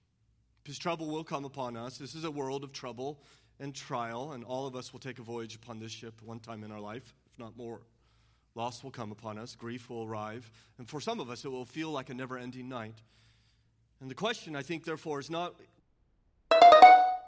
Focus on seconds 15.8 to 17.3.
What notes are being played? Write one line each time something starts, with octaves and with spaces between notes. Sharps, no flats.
E5
F5
D#5
F#5